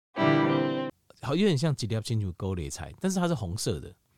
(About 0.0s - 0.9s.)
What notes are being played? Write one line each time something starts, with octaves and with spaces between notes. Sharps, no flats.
A#2 D3 E3 G3 E4 G4
C4